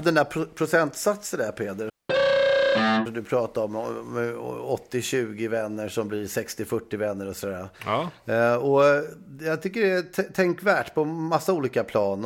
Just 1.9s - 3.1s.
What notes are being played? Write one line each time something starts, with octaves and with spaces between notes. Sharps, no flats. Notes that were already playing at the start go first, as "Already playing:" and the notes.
C5 C#5
A2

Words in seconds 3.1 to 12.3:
Som du pratade om. 80-20 vänner som blir 60-40 vänner och sådär. Ja. Uh, och jag tycker det är tänkvärt på massa olika plan.